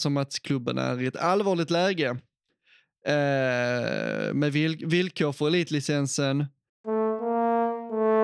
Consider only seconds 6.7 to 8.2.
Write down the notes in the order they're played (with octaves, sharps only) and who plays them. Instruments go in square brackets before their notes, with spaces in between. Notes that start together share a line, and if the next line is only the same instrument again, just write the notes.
[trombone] A3
A#3
A3